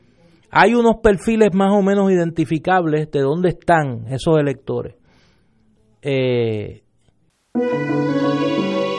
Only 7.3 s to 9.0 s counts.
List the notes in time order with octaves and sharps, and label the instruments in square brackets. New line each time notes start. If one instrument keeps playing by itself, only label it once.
[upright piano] B3 [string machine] B4
[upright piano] D3
D3
[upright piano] C#4 [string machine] C#5
[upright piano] D3
E4
G3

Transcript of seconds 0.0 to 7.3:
Hay unos perfiles más o menos identificables de dónde están esos electores, eh,